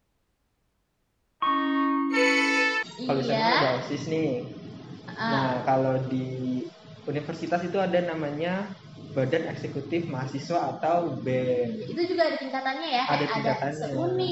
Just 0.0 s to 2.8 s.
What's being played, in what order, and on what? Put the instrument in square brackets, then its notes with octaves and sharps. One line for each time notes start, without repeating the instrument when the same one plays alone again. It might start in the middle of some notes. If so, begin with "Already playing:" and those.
[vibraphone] C#4 E4 [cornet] D#4 [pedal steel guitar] C#6
[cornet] A4 [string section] B4 C#7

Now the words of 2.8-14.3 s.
Kalau di SMA Iya. ada OSIS nih. Ah, Nah, kalau di universitas itu ada namanya Badan Eksekutif Mahasiswa atau BEM. itu juga ada tingkatannya ya. Ada tingkatannya.